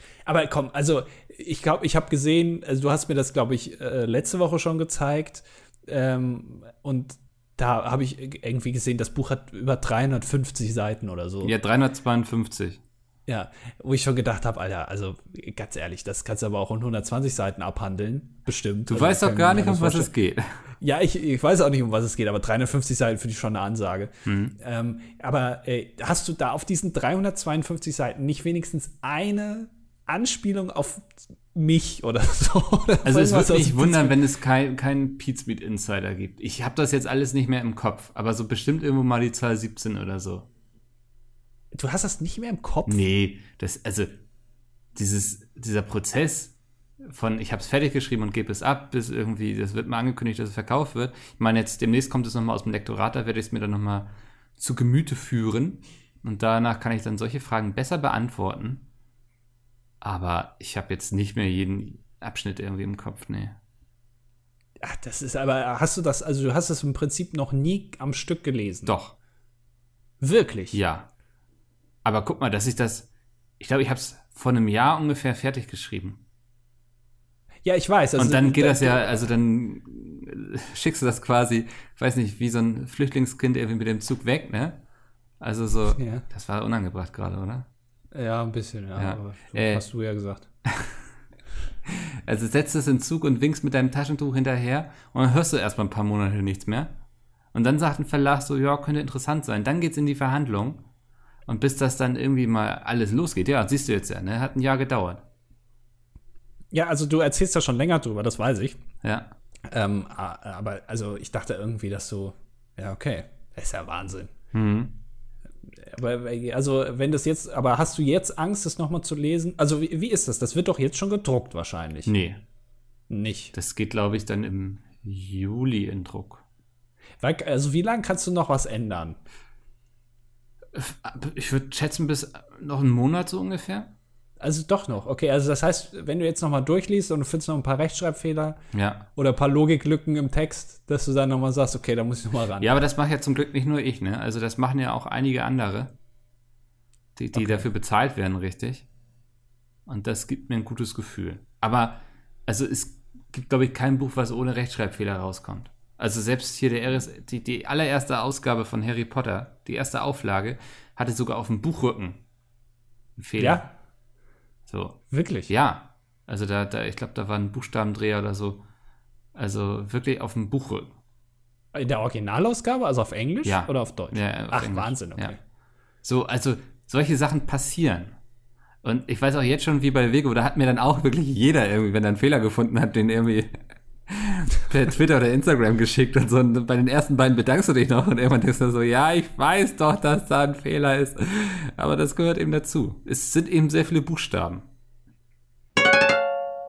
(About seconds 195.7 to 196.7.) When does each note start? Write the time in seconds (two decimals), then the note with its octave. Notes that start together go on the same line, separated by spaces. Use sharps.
195.77 C#5
195.85 F#5
195.93 G#5
196.01 A5
196.09 F5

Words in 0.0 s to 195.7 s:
Aber komm, also ich glaube, ich habe gesehen, also du hast mir das, glaube ich, äh, letzte Woche schon gezeigt. Ähm, und da habe ich irgendwie gesehen, das Buch hat über 350 Seiten oder so. Ja, 352. Ja, wo ich schon gedacht habe, Alter, also ganz ehrlich, das kannst du aber auch in 120 Seiten abhandeln, bestimmt. Du Also, weißt doch gar nicht, um was es geht. Ja, ich, ich weiß auch nicht, um was es geht, aber 350 Seiten finde ich schon eine Ansage. Mhm. Ähm, aber äh, hast du da auf diesen 352 Seiten nicht wenigstens eine Anspielung auf mich oder so? Oder Also es würde mich wundern, wenn es keinen kein Pizmeet Insider gibt. Ich habe das jetzt alles nicht mehr im Kopf, aber so bestimmt irgendwo mal die Zahl 17 oder so. Du hast das nicht mehr im Kopf? Nee, das, also dieses, dieser Prozess von ich habe es fertig geschrieben und gebe es ab, bis irgendwie, das wird mal angekündigt, dass es verkauft wird. Ich meine, jetzt demnächst kommt es nochmal aus dem Lektorat, da werde ich es mir dann nochmal zu Gemüte führen. Und danach kann ich dann solche Fragen besser beantworten. Aber ich habe jetzt nicht mehr jeden Abschnitt irgendwie im Kopf, nee. Ach, das ist aber, hast du das, also du hast es im Prinzip noch nie am Stück gelesen? Doch, Wirklich? ja. Aber guck mal, dass ich das, ich glaube, ich habe es vor einem Jahr ungefähr fertig geschrieben. Ja, ich weiß. Also, und dann geht das ja, also dann äh, schickst du das quasi, ich weiß nicht, wie so ein Flüchtlingskind irgendwie mit dem Zug weg, ne? Also so, Ja. das war unangebracht gerade, oder? Ja, ein bisschen, ja. Ja. Aber Äh, hast du ja gesagt. Also setzt es in den Zug und winkst mit deinem Taschentuch hinterher und dann hörst du erstmal ein paar Monate nichts mehr. Und dann sagt ein Verlag so, ja, könnte interessant sein. Dann geht's in die Verhandlung. Und bis das dann irgendwie mal alles losgeht, ja, siehst du jetzt ja, ne? Hat ein Jahr gedauert. Ja, also du erzählst ja schon länger drüber, das weiß ich. Ja. Ähm, aber also ich dachte irgendwie, dass du, ja, okay, das ist ja Wahnsinn. Mhm. Aber also wenn das jetzt, aber hast du jetzt Angst, das nochmal zu lesen? Also wie, wie ist das? Das wird doch jetzt schon gedruckt wahrscheinlich. Nee, Nicht. das geht, glaube ich, dann im Juli in Druck. Weil, also wie lange kannst du noch was ändern? Ich würde schätzen, bis noch einen Monat so ungefähr. Also doch noch. Okay, also das heißt, wenn du jetzt nochmal durchliest und du findest noch ein paar Rechtschreibfehler Ja. oder ein paar Logiklücken im Text, dass du dann nochmal sagst, okay, da muss ich nochmal ran. Ja, aber das macht ja zum Glück nicht nur ich, ne? Also das machen ja auch einige andere, die, die Okay. dafür bezahlt werden, richtig. Und das gibt mir ein gutes Gefühl. Aber, also es gibt, glaube ich, kein Buch, was ohne Rechtschreibfehler rauskommt. Also selbst hier der RS, die, die allererste Ausgabe von Harry Potter, die erste Auflage, hatte sogar auf dem Buchrücken einen Fehler. Ja, So. wirklich. Ja. Also da, da, ich glaube, da war ein Buchstabendreher oder so. Also wirklich auf dem Buchrücken. In der Originalausgabe, also auf Englisch Ja. oder auf Deutsch? Ja, auf Ach, Englisch. Wahnsinn, okay. Ja. So, also solche Sachen passieren. Und ich weiß auch jetzt schon, wie bei Vego, da hat mir dann auch wirklich jeder irgendwie, wenn er einen Fehler gefunden hat, den irgendwie per Twitter oder Instagram geschickt und so. Und bei den ersten beiden bedankst du dich noch und irgendwann denkst du so, ja, ich weiß doch, dass da ein Fehler ist. Aber das gehört eben dazu. Es sind eben sehr viele Buchstaben.